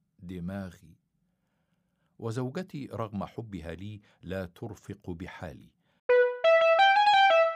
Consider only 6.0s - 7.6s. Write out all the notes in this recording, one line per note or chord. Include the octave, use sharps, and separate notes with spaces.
B4
E5
E5
G5
G#5
G#5
G5
E5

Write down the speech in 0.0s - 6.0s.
دماغي. وزوجتي رغم حبها لي لا ترفق بحالي.